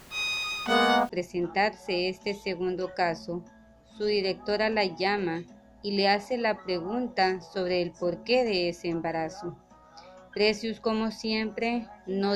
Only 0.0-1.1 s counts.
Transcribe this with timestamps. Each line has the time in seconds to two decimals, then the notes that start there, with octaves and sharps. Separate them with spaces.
0.13 D#6
0.68 G#3 A#3 B3 F#5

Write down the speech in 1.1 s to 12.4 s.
presentarse este segundo caso, su directora la llama y le hace la pregunta sobre el porqué de ese embarazo. Precious, como siempre, no